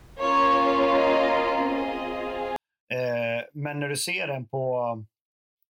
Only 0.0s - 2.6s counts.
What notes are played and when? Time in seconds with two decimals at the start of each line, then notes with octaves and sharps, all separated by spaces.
0.19 A#3 C#4 F4 C#5
0.93 D#5
1.66 C4 F4 G#4 D#5